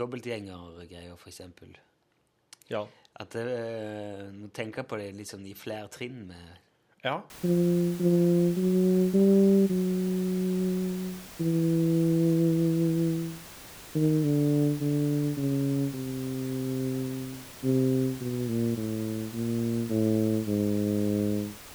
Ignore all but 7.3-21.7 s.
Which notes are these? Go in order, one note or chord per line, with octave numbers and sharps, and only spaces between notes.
F3
F3
F#3
G3
F#3
E3
D#3
D3
D3
C#3
C3
C3
B2
A#2
A2
A#2
A2
G#2